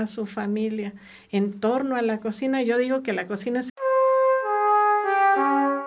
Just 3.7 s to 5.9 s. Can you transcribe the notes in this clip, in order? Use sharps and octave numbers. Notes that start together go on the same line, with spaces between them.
C5
G#4
G4
C#4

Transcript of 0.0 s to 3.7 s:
a su familia en torno a la cocina. Yo digo que la cocina es